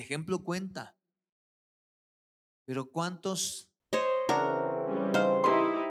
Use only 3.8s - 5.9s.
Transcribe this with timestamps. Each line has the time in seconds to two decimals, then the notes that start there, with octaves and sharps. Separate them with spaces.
3.93 C5 C#5 D#5
4.29 C#3 E3 F#3 C4 D4 F#4 A#4
4.85 G3 C#4
5.14 D#4 C5 F5
5.44 D#4 E4 G4 B4 C6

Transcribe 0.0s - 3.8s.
ejemplo cuenta. Pero ¿cuántos